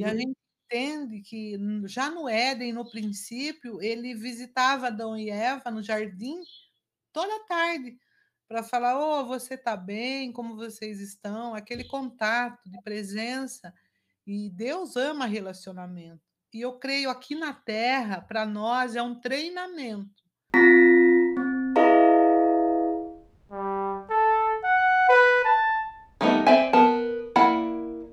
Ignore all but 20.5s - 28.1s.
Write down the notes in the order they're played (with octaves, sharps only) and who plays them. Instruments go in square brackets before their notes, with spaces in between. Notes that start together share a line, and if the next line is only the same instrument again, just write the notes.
[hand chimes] C4 F4 A#5 A#6 B6
C4
E4 G#4 B4 D#5 F5 A#5
[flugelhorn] G3
A4
F#5
B4
A5
[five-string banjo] D#3 G3 A3 B3 D#4
C4 D5 E5 G#5
B3 A#4 A5
A#3 E4 D5 F#5 B5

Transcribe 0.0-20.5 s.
E a uhum. gente entende que já no Éden, no princípio, ele visitava Adão e Eva no jardim toda tarde para falar: "Oh, você está bem? Como vocês estão?" Aquele contato de presença. E Deus ama relacionamento. E eu creio aqui na terra, para nós é um treinamento